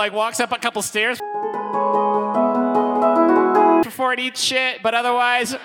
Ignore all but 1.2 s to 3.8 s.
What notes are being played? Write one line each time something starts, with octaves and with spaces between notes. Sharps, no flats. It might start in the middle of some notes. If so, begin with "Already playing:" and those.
Already playing: G#4
G#3
A4
G#3 B4
G#3 C#5
G#3 D#5
G#3
B3 E5
B3
G#3 D#5
G#3
E5
E4
F#4
G#3
E4 G#4